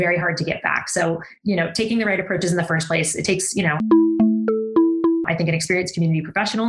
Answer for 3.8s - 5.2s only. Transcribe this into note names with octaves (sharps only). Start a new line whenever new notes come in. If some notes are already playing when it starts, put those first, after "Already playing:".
Already playing: A3
E4
A3
A4
E4
E4